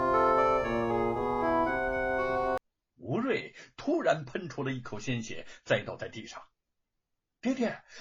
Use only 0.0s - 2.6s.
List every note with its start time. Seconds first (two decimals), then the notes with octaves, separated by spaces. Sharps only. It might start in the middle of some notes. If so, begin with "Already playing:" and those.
Already playing: C3 F4
0.13 A4
0.37 D5
0.63 A#2 C#5
0.89 G#4
1.15 B2 G#4
1.41 E4
1.66 C3 F#5
1.92 F#5
2.18 F#4